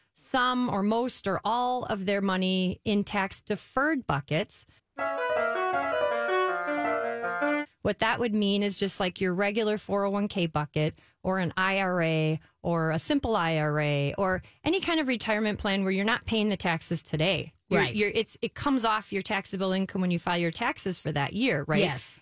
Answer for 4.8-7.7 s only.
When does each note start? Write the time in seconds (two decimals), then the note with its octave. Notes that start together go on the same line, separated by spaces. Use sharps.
4.98 C#4 E5
5.17 B4
5.30 D#5
5.36 A#3 E5
5.54 F#4
5.73 C#4 F5
5.82 E5
5.92 B4 D#5
6.01 D5
6.10 A#3
6.29 F#4
6.48 F3
6.67 D4
6.77 F5
6.84 A#2 E5
7.03 A#3
7.22 F3 F5
7.41 D4